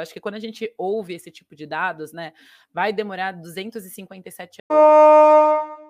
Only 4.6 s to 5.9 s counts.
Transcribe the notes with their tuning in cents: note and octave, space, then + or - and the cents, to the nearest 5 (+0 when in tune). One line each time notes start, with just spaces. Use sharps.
D#4 -35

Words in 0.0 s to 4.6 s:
acho que quando a gente ouve esse tipo de dados, né, vai demorar 257